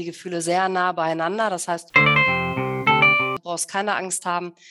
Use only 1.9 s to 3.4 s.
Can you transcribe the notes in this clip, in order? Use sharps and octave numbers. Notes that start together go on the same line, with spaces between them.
D2 D3 C5
D5
C5
F2 C3
C2 C3
D2 C3 A4
D5
C3